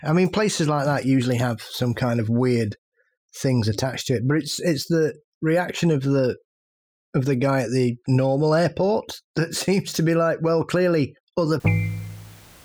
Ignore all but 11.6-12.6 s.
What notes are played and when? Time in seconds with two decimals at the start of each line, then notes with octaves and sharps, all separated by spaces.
11.64 G#1 G#2 E3 C7 D7